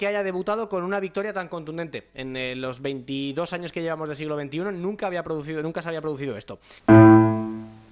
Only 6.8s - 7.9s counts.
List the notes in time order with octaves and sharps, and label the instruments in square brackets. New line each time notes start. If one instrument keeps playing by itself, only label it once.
[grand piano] A2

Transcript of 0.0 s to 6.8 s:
que haya debutado con una victoria tan contundente. En eh, los 22 años que llevamos del siglo XXI nunca había producido, nunca se había producido esto.